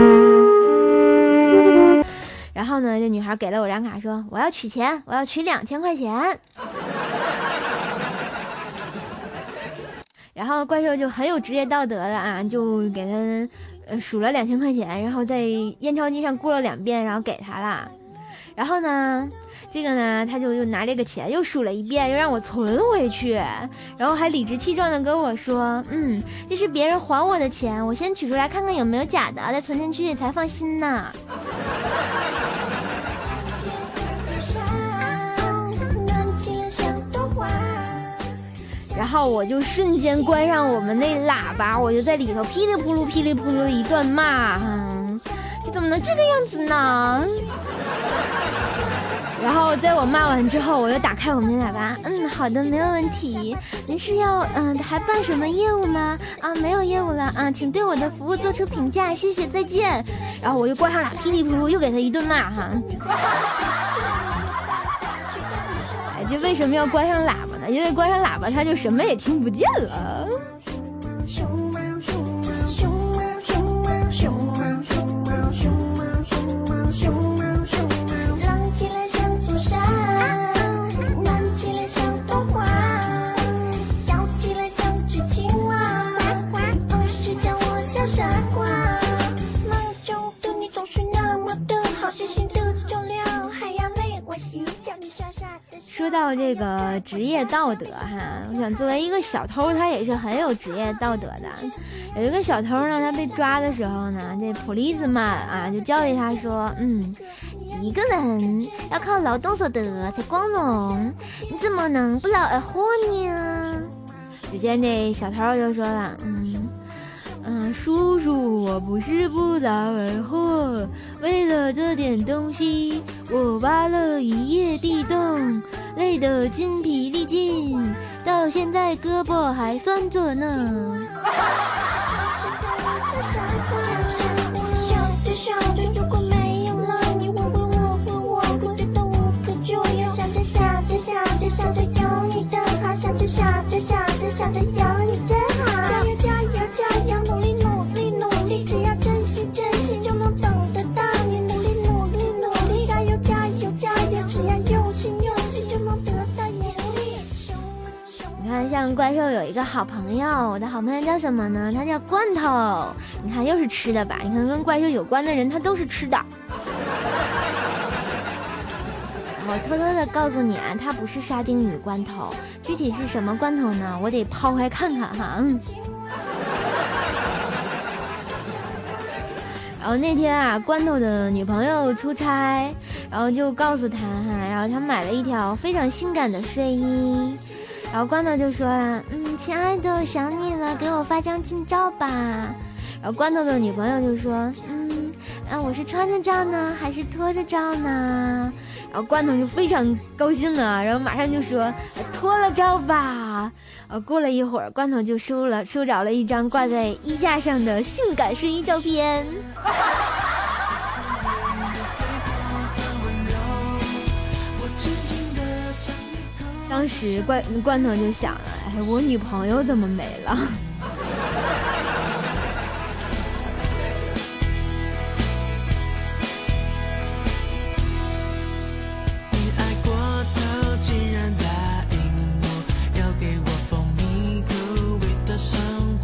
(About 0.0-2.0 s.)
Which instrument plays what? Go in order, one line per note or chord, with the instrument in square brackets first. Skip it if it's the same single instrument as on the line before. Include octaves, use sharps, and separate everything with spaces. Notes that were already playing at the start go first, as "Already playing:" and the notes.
Already playing: [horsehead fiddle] A#3 [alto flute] G#4
[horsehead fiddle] D4
[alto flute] G4
G4
F4